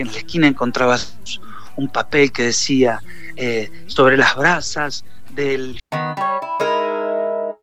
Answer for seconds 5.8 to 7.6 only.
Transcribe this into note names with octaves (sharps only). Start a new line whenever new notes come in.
D#3 B3
G3 C#5
E4
G#3 D#4 E4 A#4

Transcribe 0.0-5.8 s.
en la esquina encontrabas un papel que decía, eh, sobre las brasas del